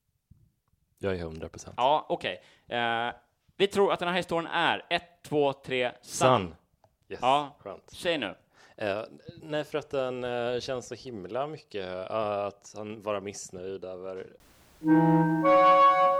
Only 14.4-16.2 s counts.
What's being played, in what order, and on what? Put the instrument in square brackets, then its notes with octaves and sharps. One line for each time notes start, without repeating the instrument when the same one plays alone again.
[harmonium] E3 [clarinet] D#4
[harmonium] C#5 F#5 [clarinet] C#6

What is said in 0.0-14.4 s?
jag är hundra procent. Ja, okej. Okay. Uh, vi tror att den här historien är ett, två, tre, sann. Sann. Yes, ja, skönt. Säg nu. Uh, nej, för att den uh, känns så himla mycket uh, att han vara missnöjd över